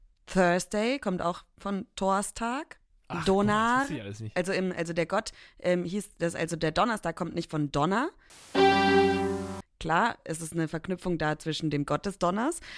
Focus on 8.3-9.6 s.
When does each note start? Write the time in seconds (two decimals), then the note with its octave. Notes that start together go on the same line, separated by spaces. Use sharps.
8.55 F#2 G4
8.72 G3
8.87 F#2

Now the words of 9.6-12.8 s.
Klar, es ist eine Verknüpfung da zwischen dem Gott des Donners,